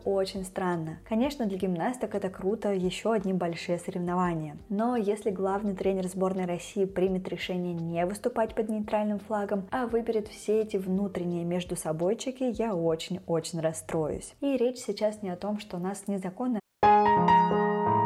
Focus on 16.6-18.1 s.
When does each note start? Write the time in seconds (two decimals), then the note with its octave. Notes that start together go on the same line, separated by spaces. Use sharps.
16.83 G#3 G#5
17.06 A#5
17.17 F3
17.28 A#5
17.51 G#3
17.86 A2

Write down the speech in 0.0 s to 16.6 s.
очень странно. Конечно, для гимнасток это круто, еще одни большие соревнования. Но если главный тренер сборной России примет решение не выступать под нейтральным флагом, а выберет все эти внутренние между собойчики, я очень-очень расстроюсь. И речь сейчас не о том, что нас незаконно